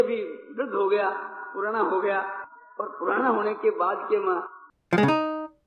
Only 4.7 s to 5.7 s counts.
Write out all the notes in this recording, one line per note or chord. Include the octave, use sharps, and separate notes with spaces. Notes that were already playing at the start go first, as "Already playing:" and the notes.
F3
G#3
C#3
D#4